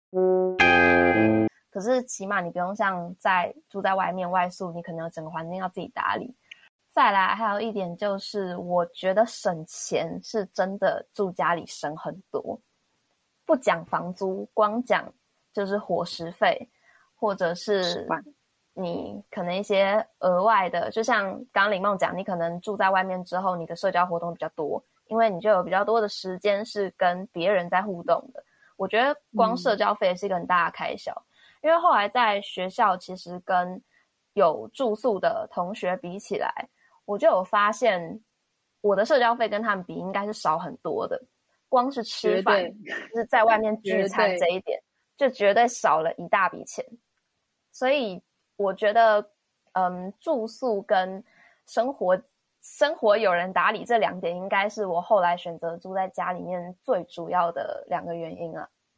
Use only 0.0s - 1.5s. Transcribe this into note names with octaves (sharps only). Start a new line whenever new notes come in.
F#3
F2 G#4 G5
A2